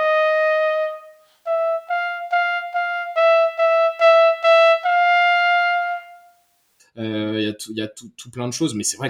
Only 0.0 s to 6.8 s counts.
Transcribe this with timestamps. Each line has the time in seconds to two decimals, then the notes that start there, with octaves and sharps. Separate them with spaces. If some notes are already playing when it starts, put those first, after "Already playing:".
Already playing: D#5
1.47 E5
1.90 F5
2.32 F5
2.74 F5
3.16 E5
3.58 E5
4.01 E5
4.44 E5
4.85 F5